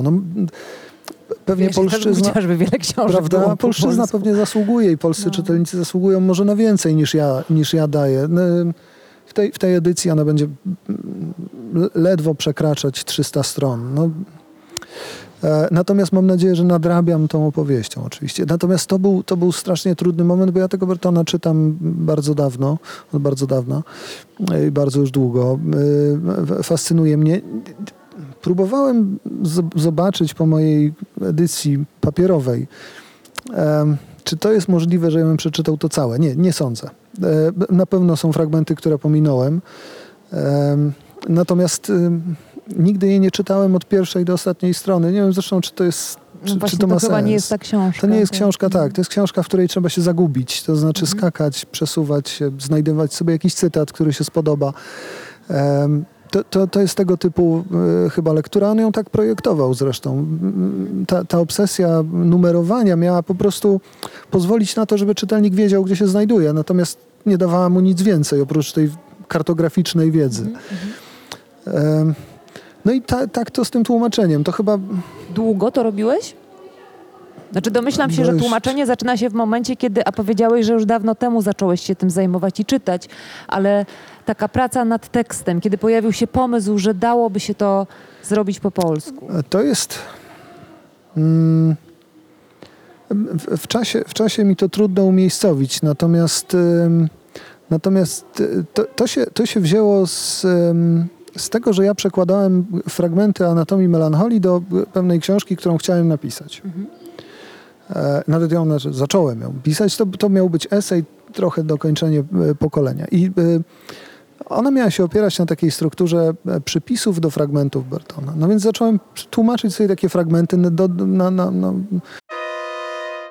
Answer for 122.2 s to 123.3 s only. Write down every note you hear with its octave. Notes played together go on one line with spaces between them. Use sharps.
F4 B4 C5 D#5